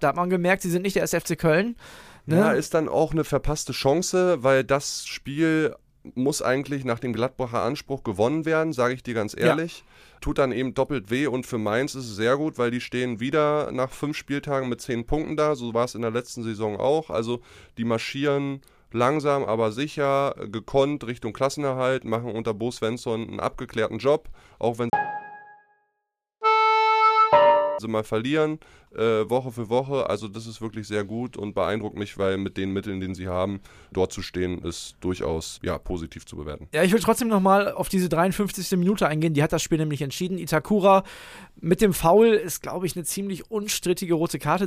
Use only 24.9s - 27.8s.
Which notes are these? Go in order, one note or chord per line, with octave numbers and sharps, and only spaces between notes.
G#5
A4
D5 A#5 B5